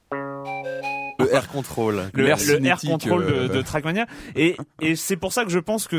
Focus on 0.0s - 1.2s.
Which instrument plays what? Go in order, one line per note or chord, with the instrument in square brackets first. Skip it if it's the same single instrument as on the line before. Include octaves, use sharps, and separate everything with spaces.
[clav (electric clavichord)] C#3
[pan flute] G5
C5
G#5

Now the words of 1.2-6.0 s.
ou le pas. air control. le, le air control de, euh, de Trackmania et et c'est pour ça que je pense que